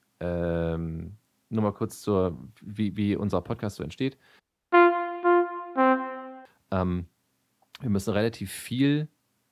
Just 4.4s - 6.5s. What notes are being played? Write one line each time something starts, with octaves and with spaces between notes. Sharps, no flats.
F4
F4
C4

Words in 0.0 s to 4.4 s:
ähm, nur mal kurz zur, wie, wie unser Podcast so entsteht.